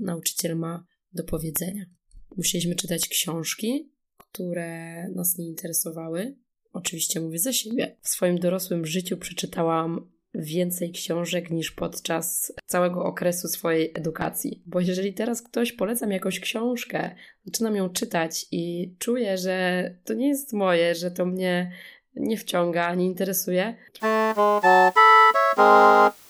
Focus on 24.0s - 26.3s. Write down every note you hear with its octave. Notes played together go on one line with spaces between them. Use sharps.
A3 A5
G#3
F#3 A5
A4 B5
C#5 E5
G#3 C4 G#4 A#4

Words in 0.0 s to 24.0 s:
nauczyciel ma do powiedzenia. Musieliśmy czytać książki, które nas nie interesowały, Oczywiście mówię za siebie. W swoim dorosłym życiu przeczytałam więcej książek niż podczas całego okresu swojej edukacji. Bo jeżeli teraz ktoś poleca mi jakąś książkę, zaczynam ją czytać i czuję, że to nie jest moje, że to mnie nie wciąga, nie interesuje, to